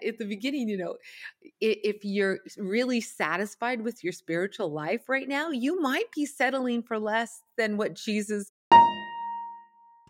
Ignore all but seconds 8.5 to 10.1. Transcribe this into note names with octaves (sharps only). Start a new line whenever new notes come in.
A#5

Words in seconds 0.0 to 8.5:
at the beginning, you know, if you're really satisfied with your spiritual life right now, you might be settling for less than what Jesus